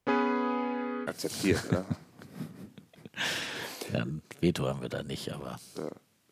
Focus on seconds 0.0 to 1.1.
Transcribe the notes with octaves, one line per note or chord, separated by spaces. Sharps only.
B3 C#4 G#4 B4